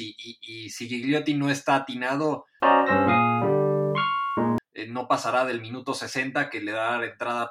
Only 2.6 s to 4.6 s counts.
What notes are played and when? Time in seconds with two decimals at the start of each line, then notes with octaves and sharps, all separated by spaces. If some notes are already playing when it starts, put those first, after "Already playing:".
2.62 C#4 F#4 C5 D5 D#5 A#5
2.86 G2 C#4 C5 E6 A#6
3.06 A#2 G#4 F5 D#6
3.41 D3 G3
3.95 C6 C#6 F6
4.37 A#2 G#3 D#4